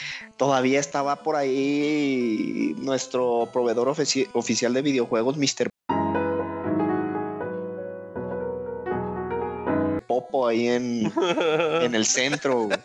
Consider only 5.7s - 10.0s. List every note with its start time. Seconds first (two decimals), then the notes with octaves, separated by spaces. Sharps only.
5.89 F#2 E3 G#3 A#5
6.15 B4
6.39 B4
6.64 G#2 D#3 F#3 E4
6.79 G#4
6.89 F#4
7.15 G#4
7.41 G#2 F#3 B4
7.78 C#5
8.15 E2 B2 F#3 B4
8.23 C#5
8.31 B4
8.40 A#4
8.66 A#4
8.86 F#4
8.91 E2 B2 F#3 G#4
9.16 F#4
9.31 A#4
9.41 G#4
9.67 F#2 D#3 G#3 B4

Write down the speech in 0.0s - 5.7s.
Todavía estaba por ahí nuestro proveedor oficial de videojuegos, Mr.